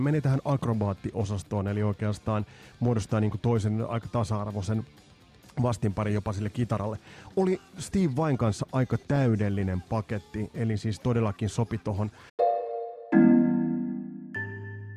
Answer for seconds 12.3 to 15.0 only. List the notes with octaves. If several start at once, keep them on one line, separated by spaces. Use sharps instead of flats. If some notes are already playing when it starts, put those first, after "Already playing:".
A#4 B4 D5 F5
E3 G3 G#3 B3 C#4 E4
G#2 A6